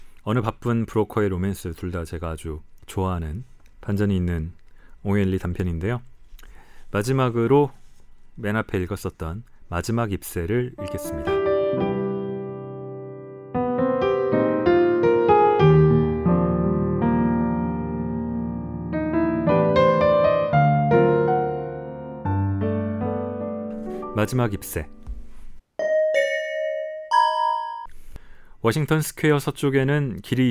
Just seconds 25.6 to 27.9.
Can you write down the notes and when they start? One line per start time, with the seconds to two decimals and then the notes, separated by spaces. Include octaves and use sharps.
25.79 D#5
26.14 C#5 A#6 C#7
27.11 A#5 B5 G#6